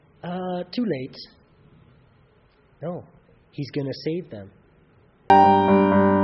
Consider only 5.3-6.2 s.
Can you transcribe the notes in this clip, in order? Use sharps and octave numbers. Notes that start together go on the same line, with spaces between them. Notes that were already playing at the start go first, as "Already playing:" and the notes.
Already playing: G2 G5 A#5
G2
G2
G2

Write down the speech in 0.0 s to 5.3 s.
uh, too late. No, he's going to save them.